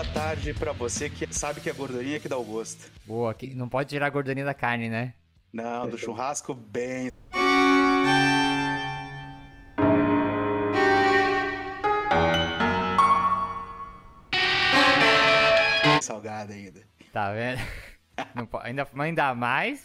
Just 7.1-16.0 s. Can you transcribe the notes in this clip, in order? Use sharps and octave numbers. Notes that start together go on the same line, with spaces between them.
C#4 F#4 F#5 C#6 D6
C#3 G5 A5
A#1 G#2
F#4 G4
G#4
E2
F#7
F#2
C#6
F#4 G4
C4 C#4
A3 D5 E5
G#5
D3 G#4 B4